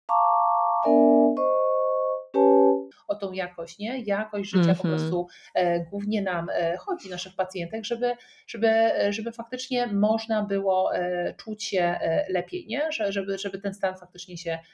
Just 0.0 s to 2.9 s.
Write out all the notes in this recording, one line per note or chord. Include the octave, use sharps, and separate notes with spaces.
F5 A5 A#5 C#6 D6
B3 D4 A#4 D5 E5 G#5
C5 D#5 C#6
C#4 G4 B4 C#5 G#5 A5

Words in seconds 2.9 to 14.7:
o tą jakość, nie? Jakość życia mm -hmm. po mhm. prostu e, głównie nam e, chodzi, naszych pacjentek, żeby, żeby, żeby faktycznie można było e, czuć się e, lepiej, nie? Że, żeby, żeby ten stan faktycznie się